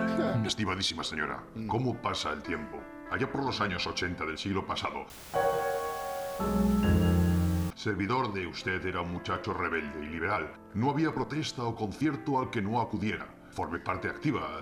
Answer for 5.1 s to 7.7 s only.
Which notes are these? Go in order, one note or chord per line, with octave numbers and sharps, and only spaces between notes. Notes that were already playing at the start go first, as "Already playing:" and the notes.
A#4 C#5 D#5 F#5 G5
B1 G#3 A5 E6
F2 D#3 G#6 F7